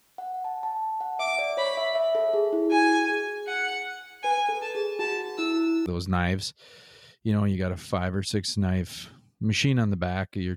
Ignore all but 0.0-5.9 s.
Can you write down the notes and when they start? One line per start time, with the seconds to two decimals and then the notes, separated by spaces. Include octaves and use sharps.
0.18 F#5
0.44 A5
0.63 A5
1.00 F#5
1.19 E5 D6
1.39 D5
1.57 C#5 B5
1.77 E5
1.95 E5
2.15 A4
2.34 G#4
2.53 E4
2.72 F#4 G#5
3.09 G#4
3.47 F#5
4.23 B4 G#5
4.49 A4
4.62 A5
4.75 G#4
4.99 F#4 A5
5.38 E4 E6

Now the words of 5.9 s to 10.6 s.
those knives. You know, you got a five or six knife machine on the back of your